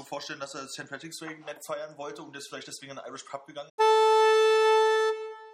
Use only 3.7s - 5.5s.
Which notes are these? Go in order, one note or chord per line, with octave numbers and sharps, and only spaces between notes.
A4 A5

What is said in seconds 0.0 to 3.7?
vorstellen, dass er St. Patrick's Day nicht feiern wollte und jetzt vielleicht deswegen in einen Irish Pub gegangen